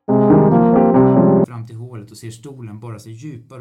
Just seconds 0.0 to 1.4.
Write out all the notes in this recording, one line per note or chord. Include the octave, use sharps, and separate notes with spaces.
C3 G#3
D#3 G3
F3 A#3
C4 G4
C3 G3
F3 G#3 C#4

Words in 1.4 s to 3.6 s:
fram till hålet och ser stolen borra sig djupare